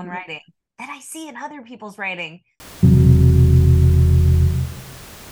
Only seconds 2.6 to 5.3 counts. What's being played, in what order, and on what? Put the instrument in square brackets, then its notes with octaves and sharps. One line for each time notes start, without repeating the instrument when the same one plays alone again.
[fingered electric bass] E1 C3 F#3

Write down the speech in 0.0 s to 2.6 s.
own writing that I see in other people's writing.